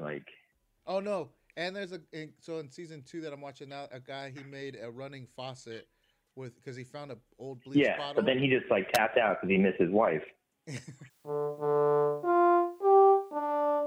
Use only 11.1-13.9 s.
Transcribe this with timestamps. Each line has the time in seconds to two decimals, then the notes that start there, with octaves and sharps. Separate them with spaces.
11.26 D3
11.60 D3
12.24 F4
12.82 G4
13.32 D4